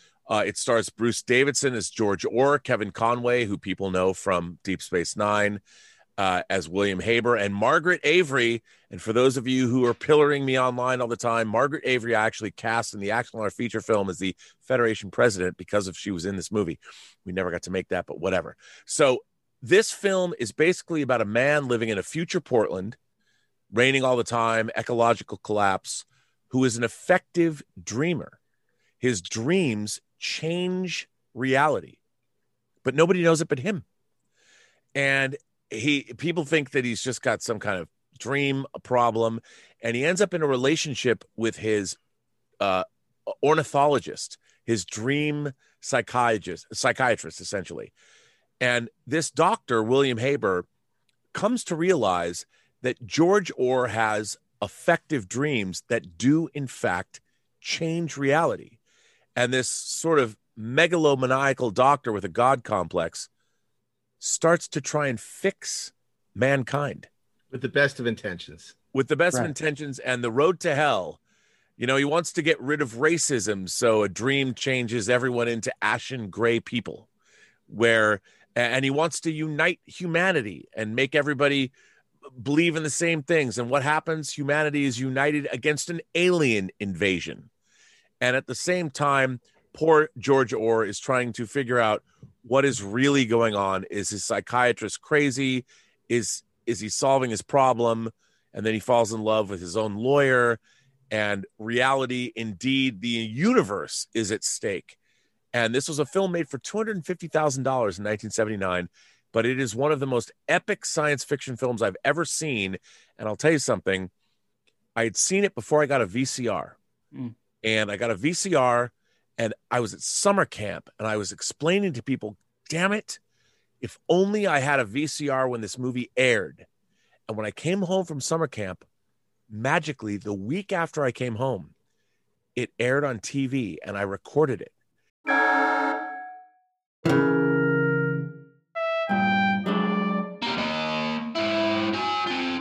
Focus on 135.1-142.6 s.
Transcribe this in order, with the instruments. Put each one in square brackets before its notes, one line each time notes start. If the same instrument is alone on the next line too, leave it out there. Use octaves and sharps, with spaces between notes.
[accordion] C#4 D#4 A4 [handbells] F#5 G#6 D7
[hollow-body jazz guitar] C#3 E3 [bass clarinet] A#4
[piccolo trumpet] E5
[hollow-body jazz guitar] G2 A#2 [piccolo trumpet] G5
[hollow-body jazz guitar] F#3 G#3 D4 [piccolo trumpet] D5
[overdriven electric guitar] G3 A#3
A#3 D#5
G#2 E4
F#4 G#5
C4 F4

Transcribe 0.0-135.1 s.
Uh, it stars Bruce Davison as George Orr, Kevin Conway, who people know from Deep Space Nine, uh, as William Haber, and Margaret Avery. And for those of you who are pillaring me online all the time, Margaret Avery I actually cast in the Axanar feature film as the Federation president because of she was in this movie. We never got to make that, but whatever. So this film is basically about a man living in a future Portland, raining all the time, ecological collapse, who is an effective dreamer. His dreams change reality, but nobody knows it but him. And he people think that he's just got some kind of dream problem, and he ends up in a relationship with his uh, oneirologist, his dream psychiatrist, psychiatrist essentially. And this doctor, William Haber, comes to realize that George Orr has effective dreams that do, in fact, change reality. And this sort of megalomaniacal doctor with a God complex starts to try and fix mankind with the best of intentions. With the best Right. of intentions, and the road to hell You know, he wants to get rid of racism, so a dream changes everyone into ashen gray people. Where and he wants to unite humanity and make everybody believe in the same things. And what happens? Humanity is united against an alien invasion. And at the same time, poor George Orr is trying to figure out what is really going on. Is his psychiatrist crazy? Is is he solving his problem? And then he falls in love with his own lawyer. And reality, indeed, the universe is at stake. And this was a film made for $250,000 in 1979, but it is one of the most epic science fiction films I've ever seen. And I'll tell you something, I had seen it before I got a VCR. Mm. And I got a VCR and I was at summer camp and I was explaining to people, damn it, if only I had a VCR when this movie aired. And when I came home from summer camp, magically, the week after I came home, it aired on TV and I recorded it.